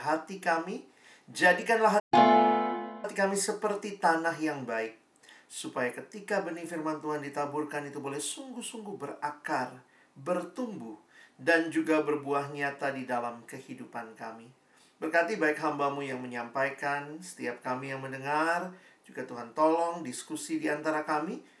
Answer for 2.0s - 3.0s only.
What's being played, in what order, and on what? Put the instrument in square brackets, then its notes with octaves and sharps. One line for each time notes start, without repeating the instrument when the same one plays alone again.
[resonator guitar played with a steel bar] A3 B3 F4 [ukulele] D5 G#5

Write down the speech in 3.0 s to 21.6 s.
hati kami seperti tanah yang baik supaya ketika benih firman Tuhan ditaburkan itu boleh sungguh-sungguh berakar, bertumbuh, dan juga berbuah nyata di dalam kehidupan kami. Berkati baik hambamu yang menyampaikan, setiap kami yang mendengar, juga Tuhan tolong diskusi di antara kami,